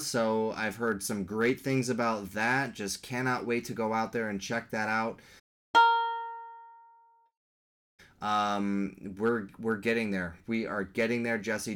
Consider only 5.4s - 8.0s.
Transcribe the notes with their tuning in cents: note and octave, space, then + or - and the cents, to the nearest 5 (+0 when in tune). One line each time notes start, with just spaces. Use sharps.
A#4 -15